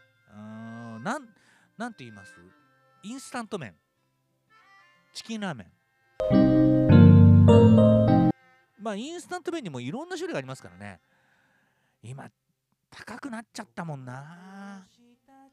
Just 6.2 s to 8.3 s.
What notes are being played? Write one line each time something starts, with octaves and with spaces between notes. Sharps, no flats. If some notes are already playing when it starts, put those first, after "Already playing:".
Already playing: C5 D#5
C3 G3 C4 D#4
G2 D3 F3 A#3
A2 A3 C4 A#4 D5
C5 D#5
C3 F3 A3 C4 D#4 D#5 G5